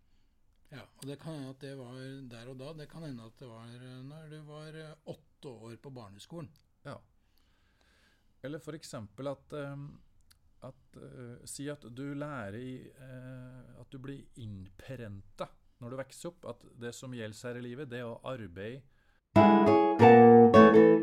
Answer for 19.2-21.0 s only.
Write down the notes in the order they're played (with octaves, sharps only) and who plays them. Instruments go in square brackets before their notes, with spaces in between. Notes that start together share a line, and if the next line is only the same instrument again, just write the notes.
[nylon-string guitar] D3 G3 G#3 E4 G#4
G#4 C#5
A#2 A#3 B3 A#4 F#5 A5
E2 A#2 A3 C#5
E3 A4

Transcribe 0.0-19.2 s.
Ja, og det kan hende at det var der og da. Det kan hende at det var når du var åtte år på barneskolen. Ja. Eller f.eks. at, at uh, Si at du lærer i uh, At du blir innprenta når du vokser opp, at det som gjelder her i livet, det er å arbeide